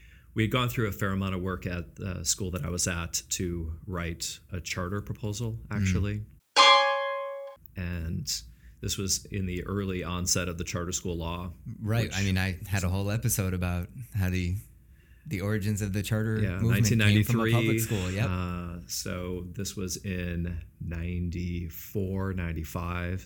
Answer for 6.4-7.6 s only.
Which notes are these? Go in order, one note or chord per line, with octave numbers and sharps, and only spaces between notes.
C#5 G#5 C6 D6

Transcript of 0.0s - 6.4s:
We had gone through a fair amount of work at the school that I was at to write a charter proposal, actually.